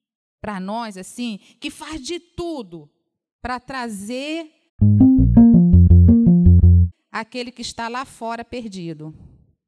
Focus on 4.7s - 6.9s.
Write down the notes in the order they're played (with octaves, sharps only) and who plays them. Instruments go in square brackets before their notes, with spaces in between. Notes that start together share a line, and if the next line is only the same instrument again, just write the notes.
[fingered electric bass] G#2
C4
A#1
A#3
F3
F2
F2
A#3
F3
F2
F2